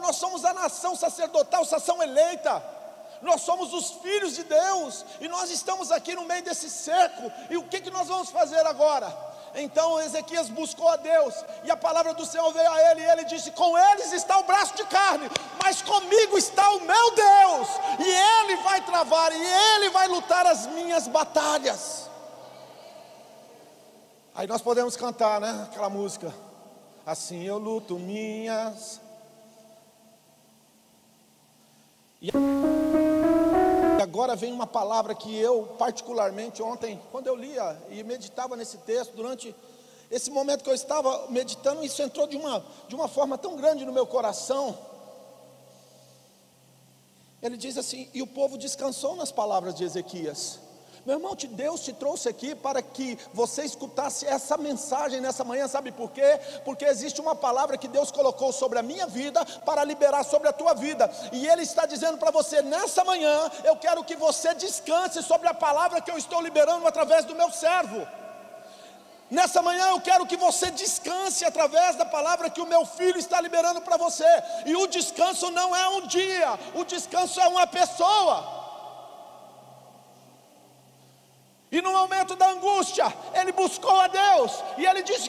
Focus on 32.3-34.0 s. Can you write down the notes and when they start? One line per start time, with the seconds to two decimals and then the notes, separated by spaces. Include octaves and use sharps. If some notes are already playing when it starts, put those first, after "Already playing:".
32.34 C#4
32.63 D#4
32.93 D#4
33.23 E4
33.53 F#4
33.82 E4